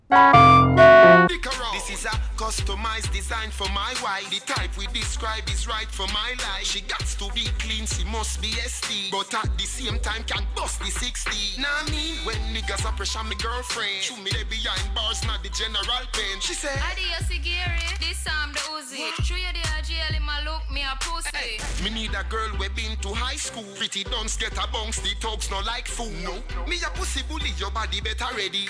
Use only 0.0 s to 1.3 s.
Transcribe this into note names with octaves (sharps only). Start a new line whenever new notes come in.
C#4 F#5 B5
F1 F5 D6
F#4 E5
F3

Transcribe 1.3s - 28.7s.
dick around. This is a customized design for my wife. The type we describe is right for my life. She got to be clean, she must be ST But at the same time can bust the 60 Now I mean when niggas a pressure me girlfriend. Shoot me they behind bars, not the general pain She said Adios, Gary. This Sam the Uzi. Show you the jail in my look, me a pussy. Me need a girl we been to high school. Pretty dunce get a bounce, the thugs no like fool. No, me a pussy bully, your body better ready.